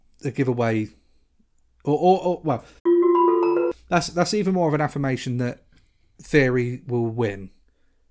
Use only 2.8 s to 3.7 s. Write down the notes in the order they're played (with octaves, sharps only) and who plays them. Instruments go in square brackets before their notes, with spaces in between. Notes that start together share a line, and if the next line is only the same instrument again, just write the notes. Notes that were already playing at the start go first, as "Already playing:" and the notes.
[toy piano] F4
F#4
B5
A4
A#5
B4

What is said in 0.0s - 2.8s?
a giveaway, or, or, or well,